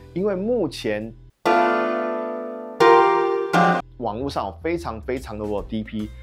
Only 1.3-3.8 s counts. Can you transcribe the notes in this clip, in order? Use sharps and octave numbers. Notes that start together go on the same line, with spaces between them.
A3 B3 D4 F4
F4 G4 A#4
F3 F#3 G#3 C4 D4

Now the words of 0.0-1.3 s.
因为目前